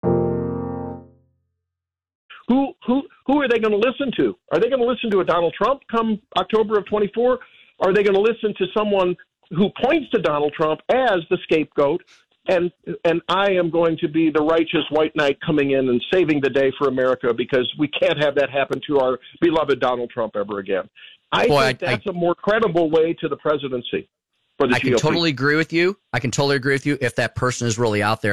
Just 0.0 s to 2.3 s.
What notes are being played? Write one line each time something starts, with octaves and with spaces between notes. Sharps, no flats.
F2 C3 F3 A#3